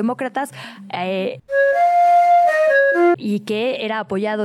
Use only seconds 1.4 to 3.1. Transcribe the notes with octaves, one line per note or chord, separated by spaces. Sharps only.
C#5
F5
D#5
C#5
F4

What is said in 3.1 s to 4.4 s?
y que era apoyado,